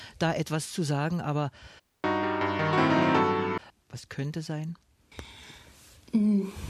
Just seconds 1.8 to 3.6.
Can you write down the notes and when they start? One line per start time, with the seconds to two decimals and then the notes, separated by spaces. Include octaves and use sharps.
2.04 G2 D#4 F#4
2.23 G3
2.41 G2
2.59 D#3
2.73 F#4
2.77 A2 C4 E4
2.90 D#4
2.96 F#3
3.02 C4
3.14 G2 F#4 A4